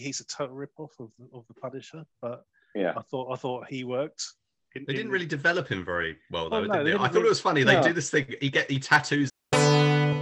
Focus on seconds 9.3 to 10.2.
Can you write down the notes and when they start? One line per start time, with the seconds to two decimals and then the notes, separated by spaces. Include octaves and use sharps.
9.53 D3 B3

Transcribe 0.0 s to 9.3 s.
he's a total ripoff of the, of the Punisher, but Yeah. I thought I thought he worked. In, They didn't in- really develop him very well, though. Oh, no, did they they? I didn't thought it was funny. They No. do this thing. He get he tattoos